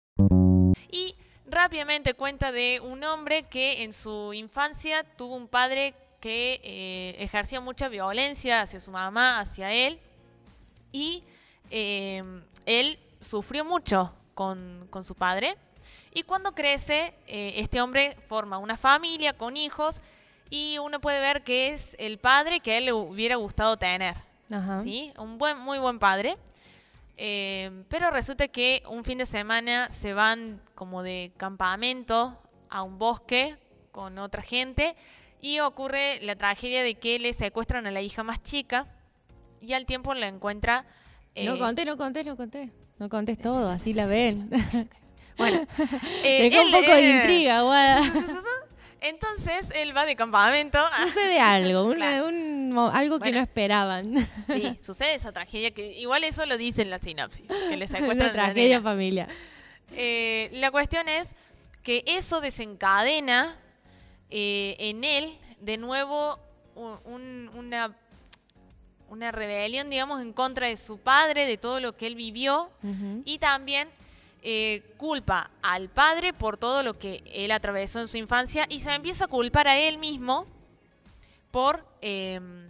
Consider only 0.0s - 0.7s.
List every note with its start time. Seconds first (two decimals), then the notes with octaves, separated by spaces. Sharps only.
0.19 G2
0.31 F#2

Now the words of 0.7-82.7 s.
Y rápidamente cuenta de un hombre que en su infancia tuvo un padre que eh, ejercía mucha violencia hacia su mamá, hacia él. Y eh, él sufrió mucho con, con su padre. Y cuando crece, eh, este hombre forma una familia con hijos y uno puede ver que es el padre que a él le hubiera gustado tener. Ajá. ¿sí? Un buen, muy buen padre. Eh, pero resulta que un fin de semana se van como de campamento a un bosque con otra gente y ocurre la tragedia de que le secuestran a la hija más chica y al tiempo la encuentra... eh, no conté, no conté, no conté. No contés todo, así la ven. Bueno, eh, Dejó un poco de eh, intriga, guada. Entonces él va de campamento. a- Sucede algo, una- Claro. un mo- algo que no esperaban. Sí, sucede esa tragedia que igual eso lo dice en la sinopsis, que le Una secuestran a la tragedia familiar. Eh, la cuestión es que eso desencadena eh, en él de nuevo un- un- una, una rebelión, digamos, en contra de su padre, de todo lo que él vivió, y también eh, culpa al padre por todo lo que él atravesó en su infancia y se empieza a culpar a él mismo por eh,